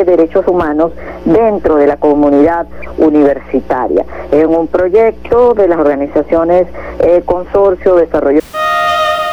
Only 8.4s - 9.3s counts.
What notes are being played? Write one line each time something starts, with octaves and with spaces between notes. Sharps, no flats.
D#5 F5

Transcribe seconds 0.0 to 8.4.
derechos humanos dentro de la comunidad universitaria. En un proyecto de las organizaciones eh, Consorcio Desarrollo